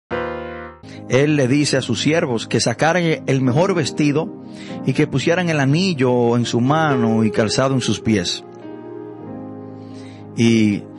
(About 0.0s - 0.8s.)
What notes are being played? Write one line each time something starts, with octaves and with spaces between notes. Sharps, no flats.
D#2 F4 B4 C5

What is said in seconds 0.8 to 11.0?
él le dice a sus siervos que sacaran el mejor vestido y que pusieran el anillo en su mano y calzado en sus pies. Y